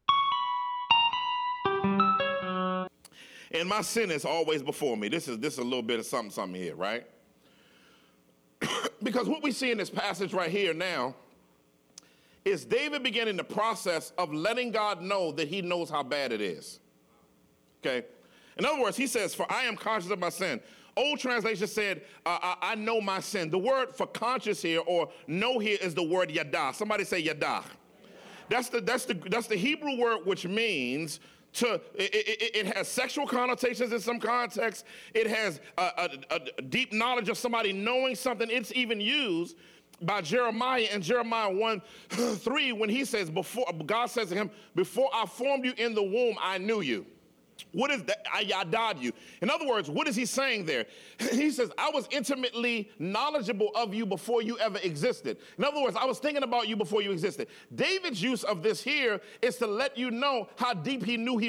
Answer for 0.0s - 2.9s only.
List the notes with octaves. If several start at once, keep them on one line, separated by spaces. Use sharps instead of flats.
C#6
B5
A#5
B5
G4
G3
E6
C#5
F#3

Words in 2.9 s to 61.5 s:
and my sin is always before me. This is this is a little bit of something, something here, right? because what we see in this passage right here now is David beginning the process of letting God know that he knows how bad it is. Okay? In other words, he says, For I am conscious of my sin. Old translation said, uh, I, I, know my sin. The word for conscious here or know here is the word yada. Somebody say yada. That's the, that's the, that's the Hebrew word which means to, it, it, it has sexual connotations in some contexts. It has a, a, a deep knowledge of somebody knowing something. It's even used by Jeremiah in Jeremiah 1 3 when he says, before God says to him, Before I formed you in the womb, I knew you. What is that? I yadad you. In other words, what is he saying there? He says, I was intimately knowledgeable of you before you ever existed. In other words, I was thinking about you before you existed. David's use of this here is to let you know how deep he knew he